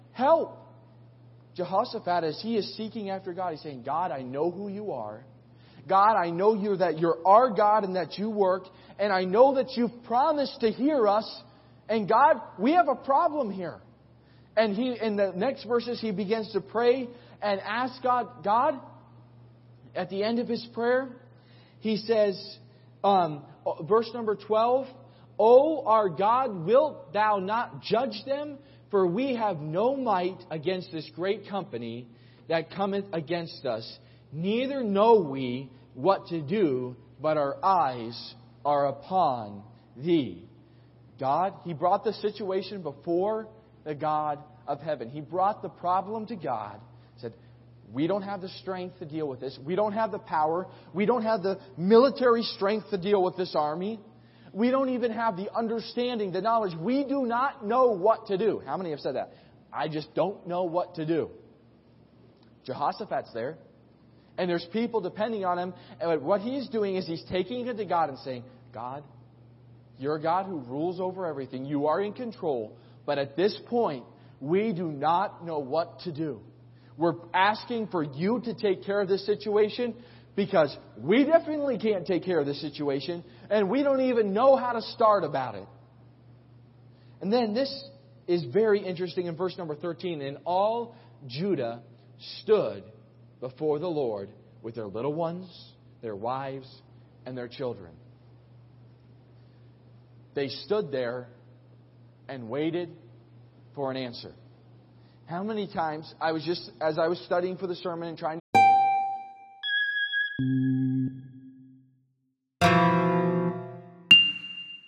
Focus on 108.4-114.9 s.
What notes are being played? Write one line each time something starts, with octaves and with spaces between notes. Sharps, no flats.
G5
G#6
C3
B2 E3 F3
F7